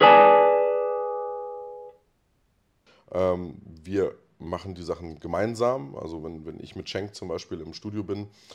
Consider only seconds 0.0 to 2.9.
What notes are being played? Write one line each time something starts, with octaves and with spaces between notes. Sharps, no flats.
G#4 B4 D5 G#5 A5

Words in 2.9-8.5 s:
Ähm, wir machen die Sachen gemeinsam. Also wenn, wenn ich mit Schenk zum Beispiel im Studio bin,